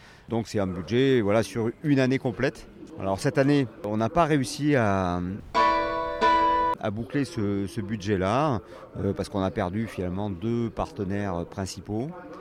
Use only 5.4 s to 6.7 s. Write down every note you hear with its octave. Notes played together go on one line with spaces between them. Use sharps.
E4 B4 D5 C#6
E4 B4 D5